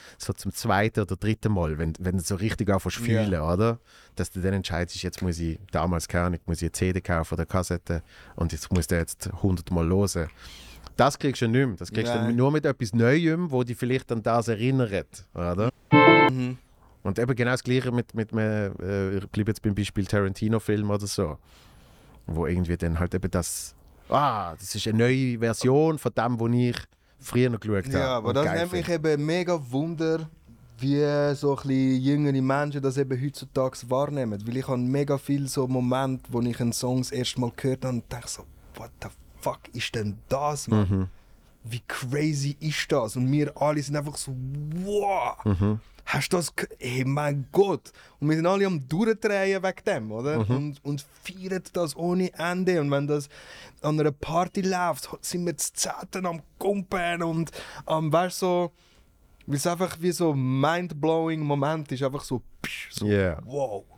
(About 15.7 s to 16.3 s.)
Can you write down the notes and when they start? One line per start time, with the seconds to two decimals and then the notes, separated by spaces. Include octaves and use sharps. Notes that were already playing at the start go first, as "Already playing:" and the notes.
15.92 D3 A4 C5
16.07 E4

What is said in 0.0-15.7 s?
so zum zweiten oder dritten Mal, wenn, wenn du so richtig anfängst fühlen, oder? Dass du dann entscheidest, jetzt muss ich, damals keine Ahnung, muss ich eine CD kaufen oder eine Kassette und jetzt muss der jetzt 100 Mal hören. Das kriegst du nicht mehr. Das kriegst du Nein. dann nur mit etwas Neuem, wo dich vielleicht an das erinnert, oder?